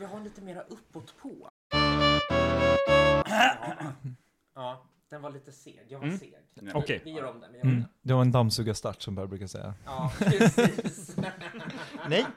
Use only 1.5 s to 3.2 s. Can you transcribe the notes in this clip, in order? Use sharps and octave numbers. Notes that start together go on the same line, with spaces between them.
D2 D3 A3 D4 D5
D5
E2 B2 G3 C#4 E4 C#5
C#5
D2 D3 A3 E4 C#5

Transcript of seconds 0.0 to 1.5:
vi ha lite mera uppåt på?